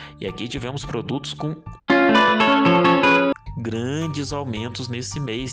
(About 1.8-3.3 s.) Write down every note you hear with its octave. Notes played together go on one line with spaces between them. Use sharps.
C#4 F4
A3
B4 D5
A3
A4 C#5
C#4
F3 A4 C#5
C#4 A4 C#5
C#4 G#4 B4